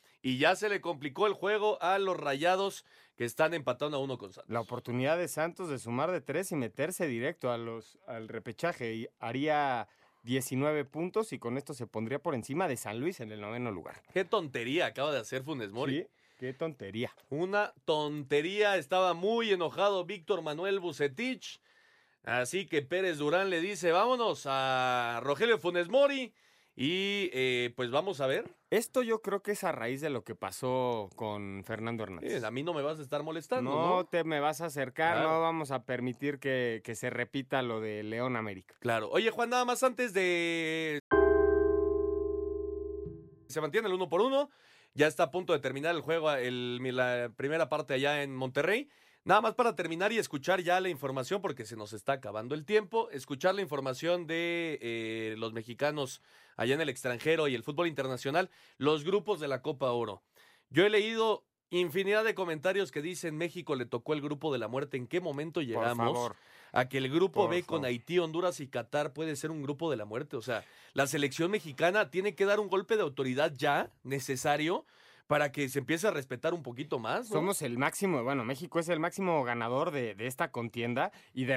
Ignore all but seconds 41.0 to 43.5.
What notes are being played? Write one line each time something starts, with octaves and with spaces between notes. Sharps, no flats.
C#2 E4 G4 G#4 C6 G6